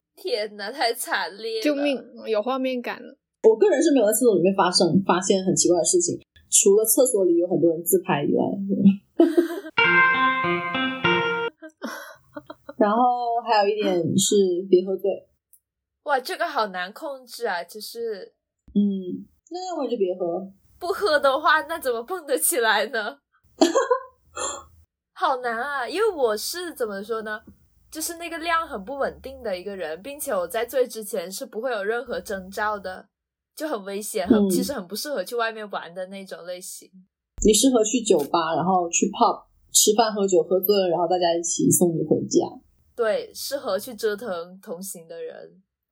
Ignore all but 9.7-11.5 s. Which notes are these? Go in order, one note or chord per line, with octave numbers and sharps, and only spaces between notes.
A#4
F3 C5
C4
F3
C4
F3 A#4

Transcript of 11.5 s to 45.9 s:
然后还有一点是别喝醉。哇，这个好难控制啊！就是，嗯，那要么就别喝。不喝的话，那怎么蹦得起来呢？好难啊！因为我是怎么说呢？就是那个量很不稳定的一个人，并且我在醉之前是不会有任何征兆的，就很危险，很其实很不适合去外面玩的那种类型。你适合去酒吧，然后去 pub 吃饭喝酒，喝醉了，然后大家一起送你回家。对，适合去折腾同行的人。